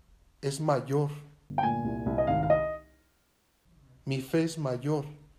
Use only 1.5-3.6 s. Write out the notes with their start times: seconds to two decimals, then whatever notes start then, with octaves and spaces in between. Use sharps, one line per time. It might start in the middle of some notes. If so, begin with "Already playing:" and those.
Already playing: G1
1.58 G5
1.63 A#2 G#5
1.84 C2
2.06 C2
2.18 D#5
2.27 G#1 F5
2.43 F5
2.50 D#5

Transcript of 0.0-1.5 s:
es mayor,